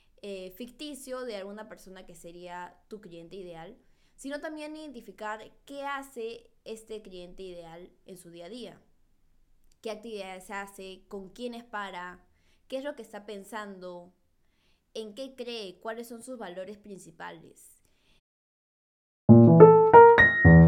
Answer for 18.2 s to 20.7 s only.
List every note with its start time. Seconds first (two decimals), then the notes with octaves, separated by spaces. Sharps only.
19.29 A#2
19.47 E3
19.60 A4
19.93 A#4
20.18 A#6
20.45 E2